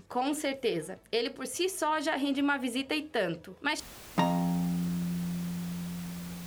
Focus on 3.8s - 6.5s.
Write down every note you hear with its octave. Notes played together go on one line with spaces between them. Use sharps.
F2 A#5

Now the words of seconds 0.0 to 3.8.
Com certeza. Ele por si só já rende uma visita e tanto. Mas